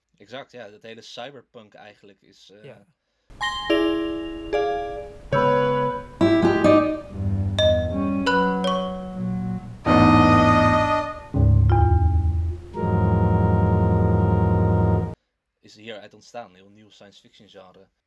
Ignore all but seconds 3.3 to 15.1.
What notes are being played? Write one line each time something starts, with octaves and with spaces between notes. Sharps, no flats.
G#5 C6 A#6 G7
E4 G#4 D5 F7
G#4 D5 F5
C#3 G#3 B3 B4 C#5 B5 E6 G6
E4 G4
G#3 G4
D#4 D5
E2 G2
E2 D#5
G3 C#4
F#3 B4 B5 F#6
C#5 C#6
A#2 F#3
A1 E2 G#2 D4 D#5
D2 G#2 C#3
E2 F4
E2 G#2 F3 F#3 G#3 A#4